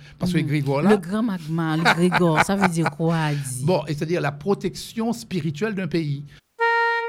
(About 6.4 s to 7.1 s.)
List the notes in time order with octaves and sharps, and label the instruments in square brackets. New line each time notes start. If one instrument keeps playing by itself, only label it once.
[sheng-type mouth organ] A#4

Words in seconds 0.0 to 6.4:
Parce que l'égrégore là, Le grand magma, le Grégor, ça veut dire quoi dit? Bon, c'est-à-dire la protection spirituelle d'un pays.